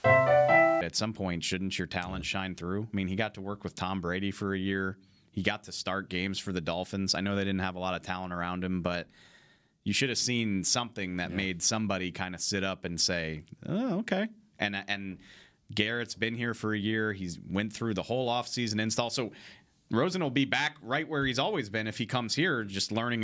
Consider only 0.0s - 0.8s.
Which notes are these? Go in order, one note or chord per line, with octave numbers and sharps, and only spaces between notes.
C3 C5 E5
C4 D5 F#5
E3 E5 G5